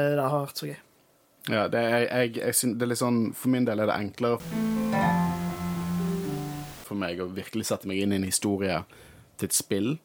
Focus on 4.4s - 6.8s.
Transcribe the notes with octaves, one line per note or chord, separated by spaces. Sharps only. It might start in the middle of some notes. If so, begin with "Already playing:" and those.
Already playing: E3
A3
C4
G3
F2 F3
F2
F2
F2
G3
D3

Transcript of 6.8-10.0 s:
for meg å virkelig sette meg inn i en historie til et spill.